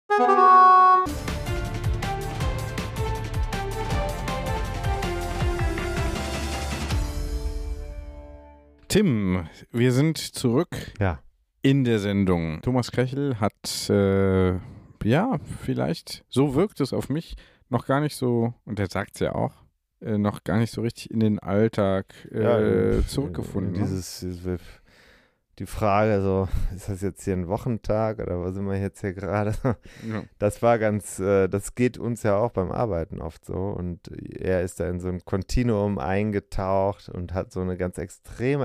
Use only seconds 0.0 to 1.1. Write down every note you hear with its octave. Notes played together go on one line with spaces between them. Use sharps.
G#4
B3
G4
F#4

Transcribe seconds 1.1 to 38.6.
Tim, wir sind zurück Ja. in der Sendung. Thomas Krechel hat, äh, ja, vielleicht, so wirkt es auf mich, noch gar nicht so, und er sagt es ja auch, äh, noch gar nicht so richtig in den Alltag äh, zurückgefunden. ne? Dieses, diese, die Frage, so, ist das jetzt hier ein Wochentag oder wo sind wir jetzt hier gerade? Ja. Das war ganz, äh, das geht uns ja auch beim Arbeiten oft so. Und er ist da in so ein Kontinuum eingetaucht und hat so eine ganz extreme